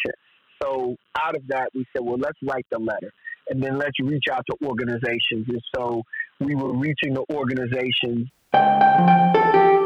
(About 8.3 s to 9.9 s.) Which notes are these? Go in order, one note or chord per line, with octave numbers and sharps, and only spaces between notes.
C#2 G5
G5
C#3
F3
G5
E2 A4
G4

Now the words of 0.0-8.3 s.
sense. So out of that, we said, well, let's write the letter and then let's reach out to organizations. And so we were reaching the organizations,